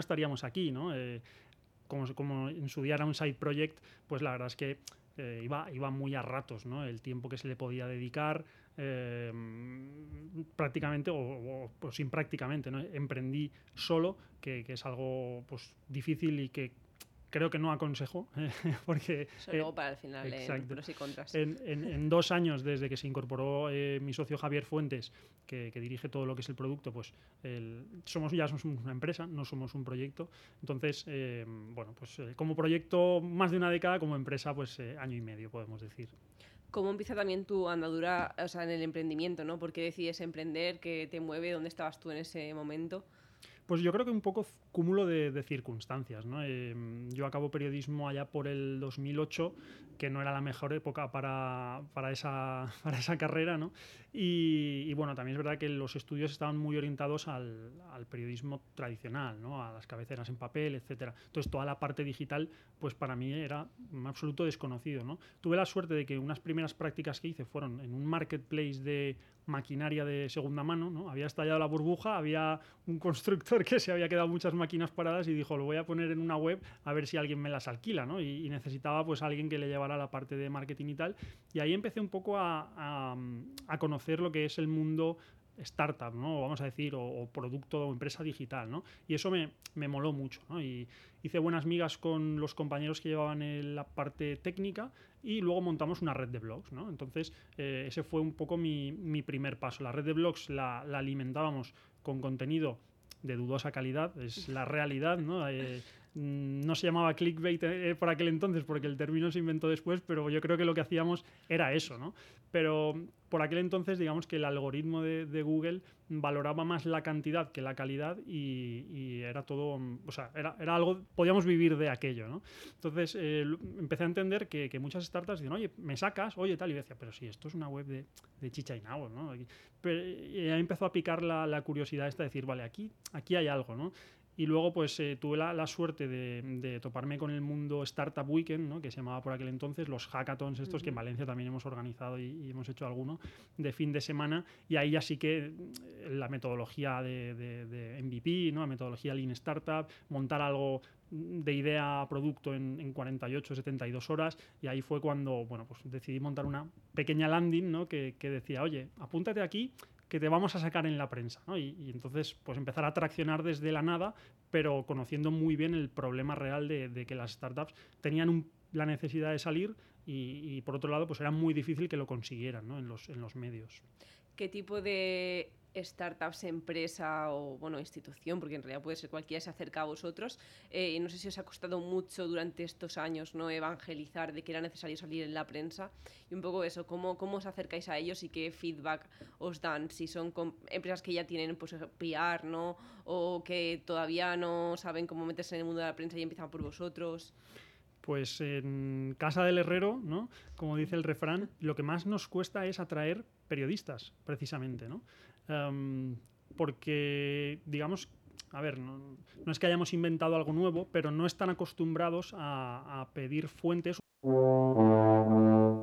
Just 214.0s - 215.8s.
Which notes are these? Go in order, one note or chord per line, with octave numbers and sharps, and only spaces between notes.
C3
A2
A2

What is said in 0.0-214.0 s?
estaríamos aquí. ¿no? Eh, como, como en su día era un side project, pues la verdad es que eh, iba, iba muy a ratos, ¿no? El tiempo que se le podía dedicar, eh, prácticamente, o, sin prácticamente, ¿no? Emprendí solo, que, que, es algo pues, difícil y que creo que no aconsejo, porque... Eso para el final, en pros y contras. En, dos años desde que se incorporó eh, mi socio Javier Fuentes, que, dirige todo lo que es el producto, pues somos ya somos una empresa, no somos un proyecto. Entonces, eh, bueno, pues eh, como proyecto más de una década, como empresa, pues año y medio, podemos decir. ¿Cómo empieza también tu andadura o sea, en el emprendimiento? ¿no? ¿Por qué decides emprender? ¿Qué te mueve? ¿Dónde estabas tú en ese momento? Pues yo creo que un poco cúmulo de, circunstancias. ¿no? Em, yo acabo periodismo allá por el 2008, que no era la mejor época para, para, esa, para esa, carrera. ¿no? Y, bueno, también es verdad que los estudios estaban muy orientados al, al, periodismo tradicional, ¿no? a las cabeceras en papel, etc. Entonces toda la parte digital, pues para mí era un absoluto desconocido. ¿no? Tuve la suerte de que unas primeras prácticas que hice fueron en un marketplace de maquinaria de segunda mano. ¿no? Había estallado la burbuja, había un constructor que se había quedado muchas máquinas paradas y dijo, lo voy a poner en una web a ver si alguien me las alquila, ¿no? Y, necesitaba pues alguien que le llevara la parte de marketing y tal. Y ahí empecé un poco a, a conocer lo que es el mundo startup, ¿no? vamos a decir, o, producto o empresa digital, ¿no? Y eso me, me moló mucho, ¿no? Y hice buenas migas con los compañeros que llevaban la parte técnica y luego montamos una red de blogs, ¿no? Entonces, eh, ese fue un poco mi, mi, primer paso. La red de blogs la, alimentábamos con contenido de dudosa calidad, es la realidad, ¿no? Eh, no se llamaba clickbait eh, por aquel entonces porque el término se inventó después, pero yo creo que lo que hacíamos era eso, ¿no? Pero por aquel entonces, digamos que el algoritmo de, Google valoraba más la cantidad que la calidad y, era todo, o sea, era, era, algo, podíamos vivir de aquello, ¿no? Entonces eh, empecé a entender que, muchas startups dicen, oye, me sacas, oye, tal, y decía, pero si esto es una web de, de chicha y nabo, ¿no? Pero, y ahí empezó a picar la, la curiosidad esta de decir, vale, aquí, aquí hay algo, ¿no? Y luego, pues eh, tuve la, suerte de, toparme con el mundo Startup Weekend, ¿no? que se llamaba por aquel entonces, los hackathons estos, que en Valencia también hemos organizado y, hemos hecho alguno, de fin de semana. Y ahí ya sí que eh, la metodología de, de, MVP, ¿no? la metodología Lean Startup, montar algo de idea a producto en, en, 48, 72 horas. Y ahí fue cuando bueno, pues decidí montar una pequeña landing ¿no? que, que decía, oye, apúntate aquí que te vamos a sacar en la prensa. ¿no? Y, entonces, pues empezar a traccionar desde la nada, pero conociendo muy bien el problema real de, que las startups tenían la necesidad de salir y, por otro lado, pues era muy difícil que lo consiguieran ¿no? en, los, en los medios. ¿Qué tipo de startups, empresa o bueno, institución, porque en realidad puede ser cualquiera, se acerca a vosotros. Eh, no sé si os ha costado mucho durante estos años ¿no? evangelizar de que era necesario salir en la prensa y un poco eso, cómo, cómo os acercáis a ellos y qué feedback os dan, si son empresas que ya tienen pues, PR ¿no? o que todavía no saben cómo meterse en el mundo de la prensa y empiezan por vosotros. Pues en casa del herrero, ¿no? Como dice el refrán, lo que más nos cuesta es atraer periodistas, precisamente, ¿no? Em, porque, digamos, a ver, no, es que hayamos inventado algo nuevo, pero no están acostumbrados a, pedir fuentes